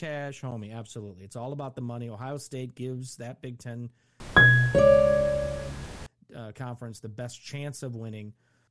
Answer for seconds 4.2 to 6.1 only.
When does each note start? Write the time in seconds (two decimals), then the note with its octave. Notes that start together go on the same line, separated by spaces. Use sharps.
4.37 B2 G#6
4.75 C#2 C#5 D5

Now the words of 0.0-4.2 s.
cash, homie. Absolutely, it's all about the money. Ohio State gives that Big Ten